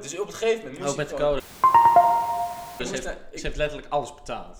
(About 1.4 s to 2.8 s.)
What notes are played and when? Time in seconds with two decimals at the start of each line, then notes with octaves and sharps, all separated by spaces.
1.64 C6
1.74 A#5
1.85 A#5
1.96 F5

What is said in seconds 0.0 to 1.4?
Dus op een gegeven moment moest ook met ik de code.